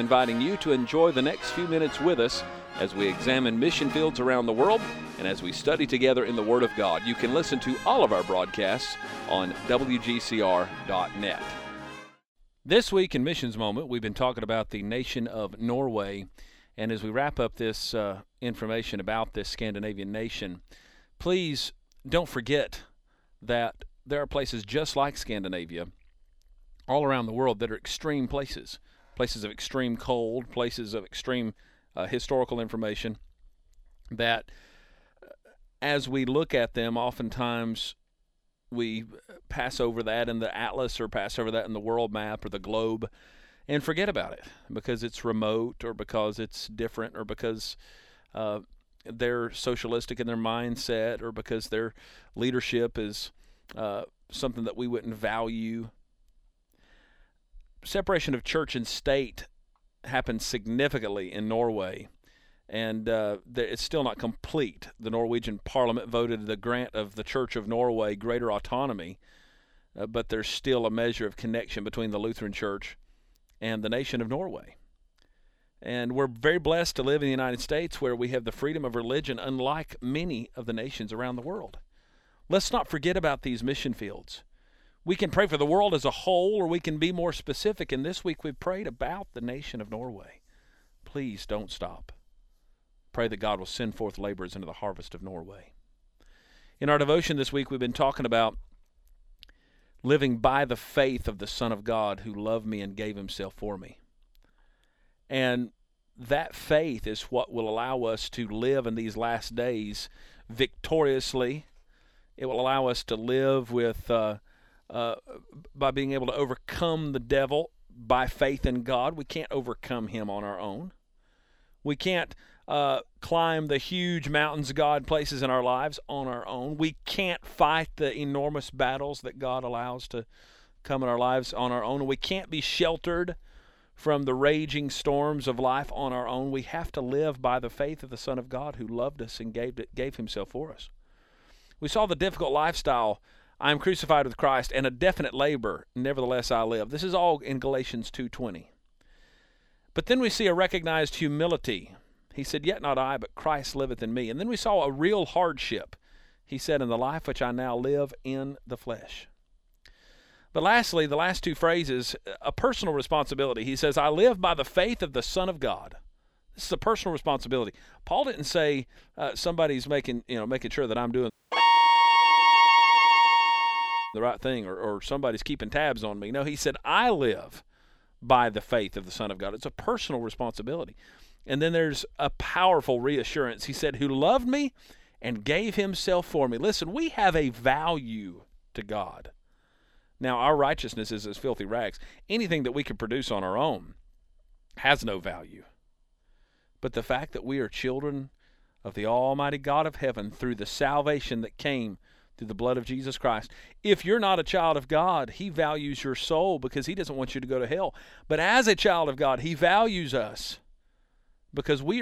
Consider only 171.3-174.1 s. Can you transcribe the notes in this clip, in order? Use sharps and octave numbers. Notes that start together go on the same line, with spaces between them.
A#5 C#6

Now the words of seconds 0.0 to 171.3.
inviting you to enjoy the next few minutes with us as we examine mission fields around the world and as we study together in the Word of God. You can listen to all of our broadcasts on WGCR.net. This week in Missions Moment, we've been talking about the nation of Norway. And as we wrap up this uh, information about this Scandinavian nation, please don't forget that there are places just like Scandinavia all around the world that are extreme places places of extreme cold, places of extreme uh, historical information that uh, as we look at them, oftentimes we pass over that in the atlas or pass over that in the world map or the globe and forget about it because it's remote or because it's different or because uh, they're socialistic in their mindset or because their leadership is uh, something that we wouldn't value. Separation of church and state happened significantly in Norway, and uh, it's still not complete. The Norwegian Parliament voted the grant of the Church of Norway greater autonomy, uh, but there's still a measure of connection between the Lutheran Church and the nation of Norway. And we're very blessed to live in the United States where we have the freedom of religion, unlike many of the nations around the world. Let's not forget about these mission fields. We can pray for the world as a whole, or we can be more specific. And this week we've prayed about the nation of Norway. Please don't stop. Pray that God will send forth laborers into the harvest of Norway. In our devotion this week, we've been talking about living by the faith of the Son of God who loved me and gave himself for me. And that faith is what will allow us to live in these last days victoriously. It will allow us to live with. Uh, uh, by being able to overcome the devil by faith in God. We can't overcome him on our own. We can't uh, climb the huge mountains God places in our lives on our own. We can't fight the enormous battles that God allows to come in our lives on our own. We can't be sheltered from the raging storms of life on our own. We have to live by the faith of the Son of God who loved us and gave, gave himself for us. We saw the difficult lifestyle I am crucified with Christ, and a definite labor, nevertheless I live. This is all in Galatians 2:20. But then we see a recognized humility. He said, Yet not I, but Christ liveth in me. And then we saw a real hardship. He said, In the life which I now live in the flesh. But lastly, the last two phrases, a personal responsibility. He says, I live by the faith of the Son of God. This is a personal responsibility. Paul didn't say uh, somebody's making you know making sure that I'm doing